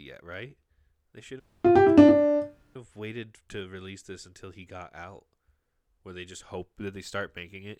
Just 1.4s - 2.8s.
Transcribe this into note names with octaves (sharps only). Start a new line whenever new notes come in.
F4
G4
E4
D4
D4